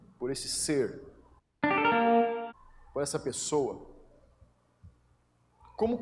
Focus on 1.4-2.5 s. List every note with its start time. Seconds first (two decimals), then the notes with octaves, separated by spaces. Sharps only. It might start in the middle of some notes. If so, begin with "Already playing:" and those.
1.64 D4
1.71 G4
1.78 A4
1.85 A#4
1.92 A#3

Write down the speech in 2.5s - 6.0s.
por essa pessoa? Como